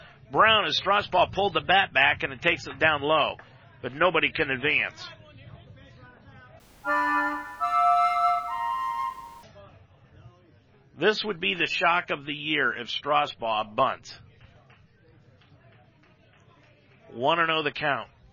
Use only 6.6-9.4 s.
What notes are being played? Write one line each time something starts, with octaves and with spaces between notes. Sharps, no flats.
D4 G#5 B5 F6
F5 D6 E6
A#5 C6